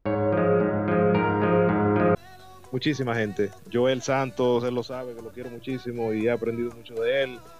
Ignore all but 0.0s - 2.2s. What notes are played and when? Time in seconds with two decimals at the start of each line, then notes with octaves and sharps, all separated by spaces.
0.06 G#2 C#5
0.32 F3 G#3
0.60 G#2
0.88 F3 G#3
1.14 G#2 A#4
1.42 F3 G#3
1.69 G#2
1.96 F3 G#3